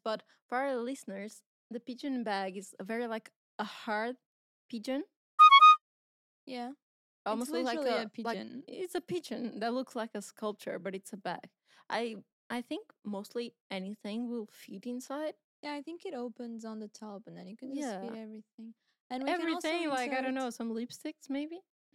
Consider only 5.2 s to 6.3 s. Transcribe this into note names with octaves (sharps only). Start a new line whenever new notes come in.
D#6
C#6
D#6